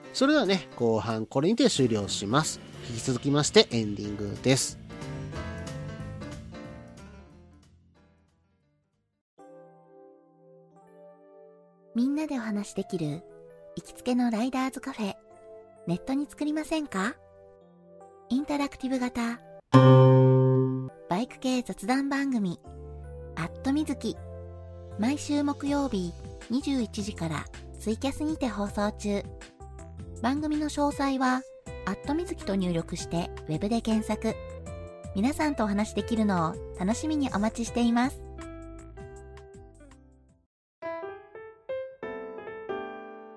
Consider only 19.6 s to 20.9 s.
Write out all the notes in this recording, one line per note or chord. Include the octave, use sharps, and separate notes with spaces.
C3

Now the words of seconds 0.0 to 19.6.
それではね、後半これにて終了します。引き続きましてエンディングです。みんなでお話できる行きつけのライダーズカフェ、ネットに作りませんか？インタラクティブ型